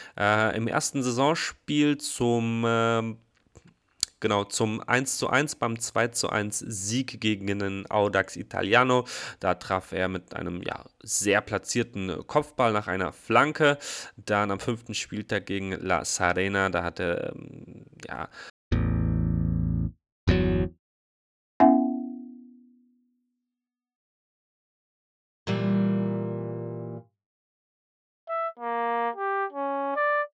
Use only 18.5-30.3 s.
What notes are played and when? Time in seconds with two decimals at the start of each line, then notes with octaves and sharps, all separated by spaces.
18.72 A1 E2
20.28 G1 E2 A#2 F#3
21.60 B3 C#4 E4 E5 F#5 G#5
25.47 A#2 E3 G3
28.29 E5
28.59 A#3
29.16 G4
29.52 C#4
29.95 D5